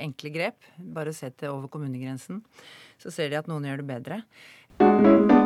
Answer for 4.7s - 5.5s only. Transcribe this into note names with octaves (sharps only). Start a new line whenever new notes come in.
G#3 D4 F#4
G#3
C#4 E4
G#3
B3 D4